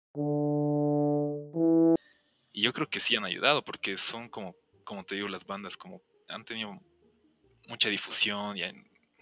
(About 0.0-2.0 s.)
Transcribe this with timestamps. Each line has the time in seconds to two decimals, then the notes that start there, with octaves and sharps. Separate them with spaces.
0.17 D3
1.55 E3